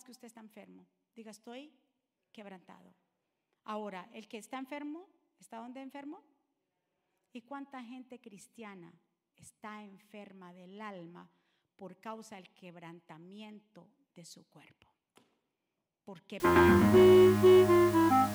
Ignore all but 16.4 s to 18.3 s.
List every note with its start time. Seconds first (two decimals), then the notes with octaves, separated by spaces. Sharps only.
16.44 F2 F4
16.56 F2
16.68 G2
16.81 G#2
16.94 G#2 F#4
17.43 F#4
17.69 F4
17.94 E4
18.11 C4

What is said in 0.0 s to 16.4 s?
que usted está enfermo. Diga, estoy quebrantado. Ahora, el que está enfermo, ¿está dónde enfermo? ¿Y cuánta gente cristiana está enferma del alma por causa del quebrantamiento de su cuerpo? Porque